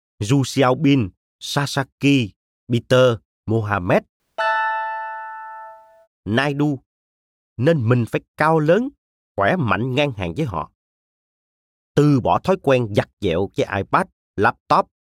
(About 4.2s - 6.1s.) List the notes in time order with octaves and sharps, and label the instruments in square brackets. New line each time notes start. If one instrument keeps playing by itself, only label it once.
[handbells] E5 A5 E6 F#6 A6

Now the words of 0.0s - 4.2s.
Zhu Xiaobin, Sasaki, Peter, Mohammed,